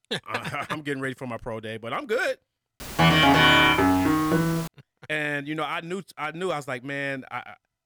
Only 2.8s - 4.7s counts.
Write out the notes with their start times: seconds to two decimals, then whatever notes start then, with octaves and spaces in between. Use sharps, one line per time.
2.99 E2 E3
3.11 D#3
3.23 C#3
3.34 B2 D#3
3.78 F#2
4.05 D#3
4.32 E3